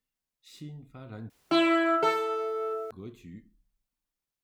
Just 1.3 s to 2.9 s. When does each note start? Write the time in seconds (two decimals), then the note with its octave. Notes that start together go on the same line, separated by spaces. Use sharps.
1.51 E4
2.03 A4